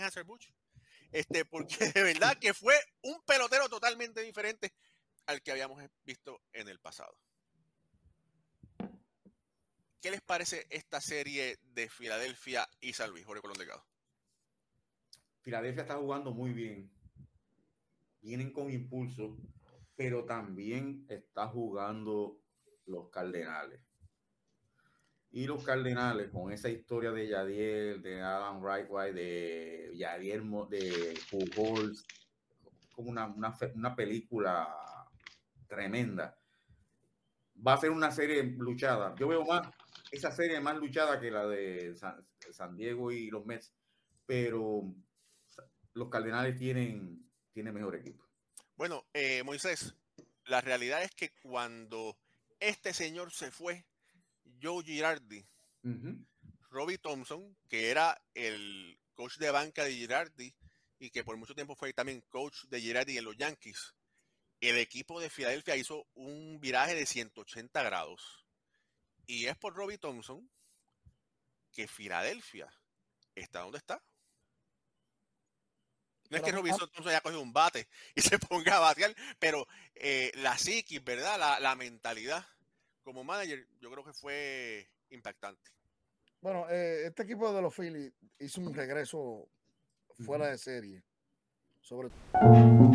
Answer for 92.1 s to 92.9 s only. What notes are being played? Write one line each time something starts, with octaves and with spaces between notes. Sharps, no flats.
F#5
A#2 A3 F5
C3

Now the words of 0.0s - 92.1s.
Anheuser-Busch. Este, porque de verdad que fue un pelotero totalmente diferente al que habíamos visto en el pasado. ¿Qué les parece esta serie de Filadelfia y San Luis, Jorge Colón Delgado? Filadelfia está jugando muy bien. Vienen con impulso, pero también está jugando los Cardenales. Y los Cardenales, con esa historia de Yadier, de Adam Wright, de Yadier, de Pujols, como una, una, una película tremenda. Va a ser una serie luchada. Yo veo más esa serie más luchada que la de San, San Diego y los Mets, pero los Cardenales tienen, tienen mejor equipo. Bueno, eh, Moisés, la realidad es que cuando este señor se fue, Joe Girardi, Ujú. Robbie Thompson, que era el coach de banca de Girardi y que por mucho tiempo fue también coach de Girardi en los Yankees, el equipo de Filadelfia hizo un viraje de 180 grados. Y es por Robbie Thompson que Filadelfia está donde está. No es que Robbie Thompson haya cogido un bate y se ponga a batear, pero eh, la psiquis, ¿verdad? La, la mentalidad como manager, yo creo que fue impactante. Bueno, eh, este equipo de los Phillies hizo un regreso fuera de serie, sobre